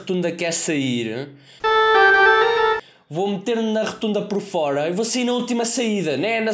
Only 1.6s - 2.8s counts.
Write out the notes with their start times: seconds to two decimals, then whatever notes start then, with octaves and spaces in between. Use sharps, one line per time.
1.64 A4
1.95 G4
2.14 G4
2.26 A4
2.41 A#4
2.56 A4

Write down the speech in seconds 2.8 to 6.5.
vou meter-me na rotunda por fora e vou sair na última saída, não é na